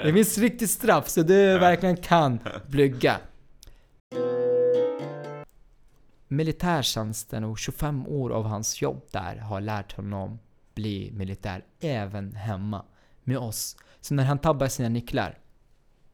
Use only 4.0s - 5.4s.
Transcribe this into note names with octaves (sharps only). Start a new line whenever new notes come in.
B2 E3 C4
C#4 D#4 A4 A#4
D3 F4 C5
A4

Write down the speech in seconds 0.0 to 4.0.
Det finns riktigt straff så du Ja. verkligen kan plugga.